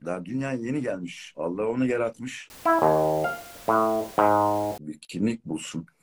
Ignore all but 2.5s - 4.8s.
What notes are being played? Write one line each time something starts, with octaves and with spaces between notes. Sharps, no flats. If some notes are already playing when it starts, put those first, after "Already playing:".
E4
D#2
F5
A2
G#2